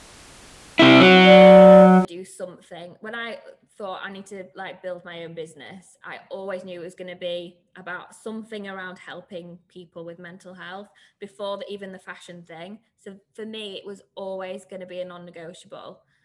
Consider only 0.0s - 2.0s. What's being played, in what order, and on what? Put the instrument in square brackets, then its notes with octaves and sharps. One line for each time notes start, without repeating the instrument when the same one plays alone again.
[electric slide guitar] C3 E4
F#3
[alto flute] D5